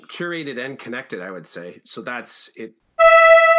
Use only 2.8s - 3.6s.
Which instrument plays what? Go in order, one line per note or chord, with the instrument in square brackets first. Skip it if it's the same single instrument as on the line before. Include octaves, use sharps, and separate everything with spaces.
[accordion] E5